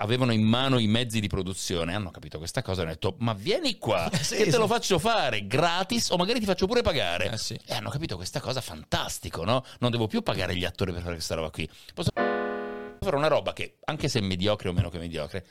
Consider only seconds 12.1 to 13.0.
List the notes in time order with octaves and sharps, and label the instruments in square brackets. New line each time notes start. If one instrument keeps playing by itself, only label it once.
[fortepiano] G#3 B3 F4 D5